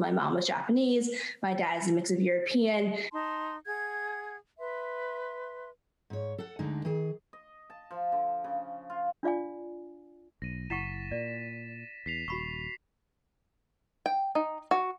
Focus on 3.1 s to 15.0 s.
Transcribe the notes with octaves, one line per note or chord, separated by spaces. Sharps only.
D#4 A5 C6
G#4 F#5 G#6
B4 E5 C6
G#2 C#5
A4 F#5
D2 D3 G#3 D#4
D#3 G#4
D#5
A5
F3
D3
C#3
F4
D4 F4 D5 F5 G#5
B1 A#6 D#7
F#1 E4 F#5 C#6 A6 B6 E7
A#2 D5
E2 B6 C7 F7
D#1 F#4 B5 C#6
G5
D#4
F#4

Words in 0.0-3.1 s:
My mom was Japanese, my dad is a mix of European.